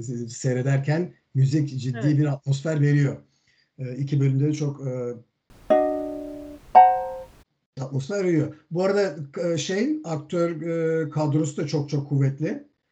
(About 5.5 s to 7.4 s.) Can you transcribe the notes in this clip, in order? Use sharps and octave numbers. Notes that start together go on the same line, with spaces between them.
D4 F#4 D#5
C5 F#5 A5 A#5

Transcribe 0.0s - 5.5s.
seyrederken müzik ciddi evet. bir atmosfer veriyor. E, iki bölümde de çok e,